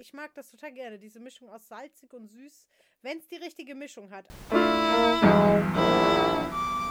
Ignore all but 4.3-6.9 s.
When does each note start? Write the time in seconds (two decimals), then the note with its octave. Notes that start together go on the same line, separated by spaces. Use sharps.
4.52 A3 D4 E4 F4
4.88 A#3
5.22 B1 E2 G2 G#3
5.75 A#1 E4
6.53 D6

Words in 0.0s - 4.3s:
Ich mag das total gerne, diese Mischung aus salzig und süß. Wenn es die richtige Mischung hat.